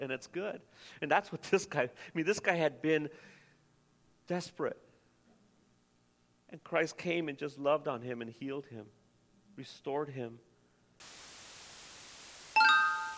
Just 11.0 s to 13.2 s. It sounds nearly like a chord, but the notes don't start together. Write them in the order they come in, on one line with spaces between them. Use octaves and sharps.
A5 F6 G6 D#6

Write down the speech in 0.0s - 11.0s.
And it's good. And that's what this guy, I mean, this guy had been desperate. And Christ came and just loved on him and healed him, restored him.